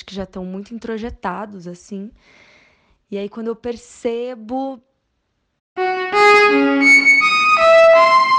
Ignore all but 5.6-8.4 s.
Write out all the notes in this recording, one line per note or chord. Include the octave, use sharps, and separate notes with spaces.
F#4
G#4
C#4
C#7
D#6
E5
C6